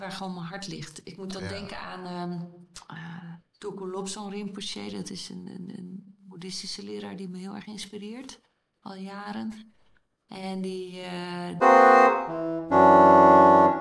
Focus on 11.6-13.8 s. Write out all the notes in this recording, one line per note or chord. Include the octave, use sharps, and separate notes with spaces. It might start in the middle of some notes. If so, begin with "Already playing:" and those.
A#3 C4 F#4 G#4 B4 C5
E3
F#2 E3 C#4 D4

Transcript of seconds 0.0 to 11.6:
waar gewoon mijn hart ligt. Ik moet dan Ja. denken aan ehm uh, Tulku Lobsang Rinpoche. Dat is een, een, een boeddhistische leraar die me heel erg inspireert. Al jaren. En die, eh,